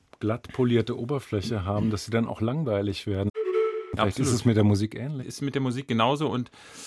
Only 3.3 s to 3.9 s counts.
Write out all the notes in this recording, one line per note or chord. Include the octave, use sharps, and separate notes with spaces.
A4
F#4
A4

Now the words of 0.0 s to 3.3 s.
glatt polierte Oberfläche haben, dass sie dann auch langweilig werden.